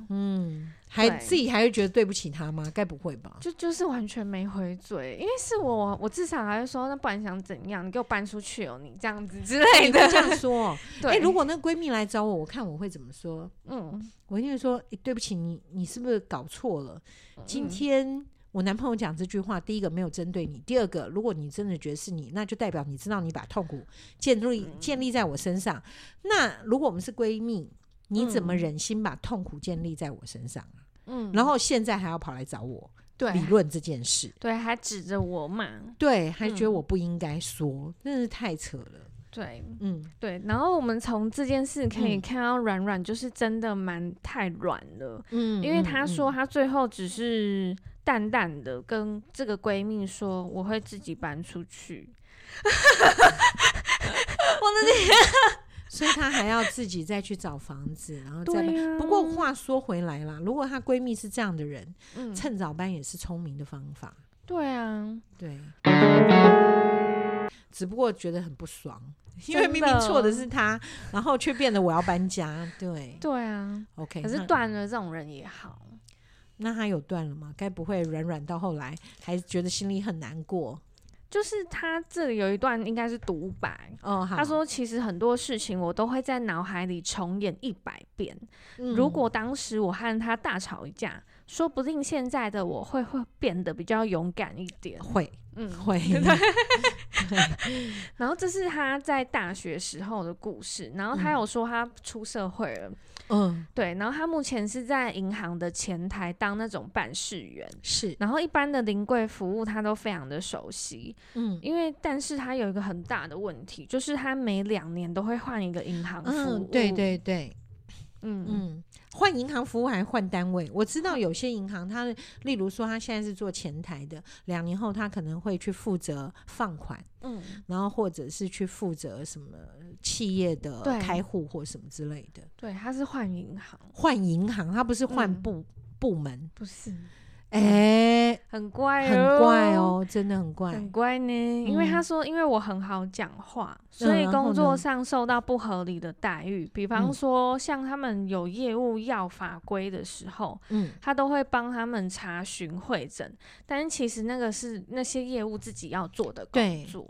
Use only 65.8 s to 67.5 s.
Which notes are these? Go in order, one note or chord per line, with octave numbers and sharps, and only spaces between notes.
D3 F#3
G#3
A3
F#3 F#4
G#4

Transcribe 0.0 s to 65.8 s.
嗯。还自己还会觉得对不起他吗？该不会吧？就就是完全没回嘴，因为是我，我至少还会说，那不然想怎样？你给我搬出去哦，你这样子之类的。这样说， 对。欸、如果那闺蜜来找我，我看我会怎么说？嗯，我一定会说，欸、对不起，你你是不是搞错了？今天我男朋友讲这句话，第一个没有针对你，第二个，如果你真的觉得是你，那就代表你知道你把痛苦建立建立在我身上。那如果我们是闺蜜？你怎么忍心把痛苦建立在我身上啊？嗯，然后现在还要跑来找我对理论这件事，对，还指着我骂，对，还觉得我不应该说，嗯、真是太扯了。对，嗯，对。然后我们从这件事可以看到，软软就是真的蛮太软了，嗯，因为她说她最后只是淡淡的跟这个闺蜜说，我会自己搬出去。我的天！所以她还要自己再去找房子，然后再。啊、不过话说回来啦，如果她闺蜜是这样的人，嗯、趁早搬也是聪明的方法。对啊，对，